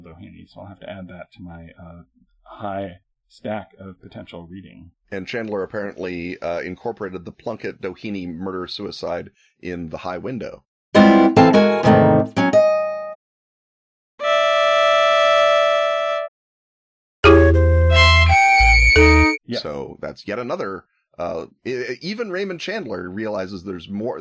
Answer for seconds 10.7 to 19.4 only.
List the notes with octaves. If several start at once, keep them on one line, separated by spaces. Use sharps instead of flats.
G3 G#3 B3 C4 E4 F4
E3 C4 A4 F5 G#5 A5
G#3 F#4 A#4 G#5
E2 G#2 C3 D#3 A3
F#3 C#4
D#5
D5 E5
E2 E4 G4 G#4 C#5
C5
E5 C6
G5 C#7 D7
A1
D#2 D#4 A4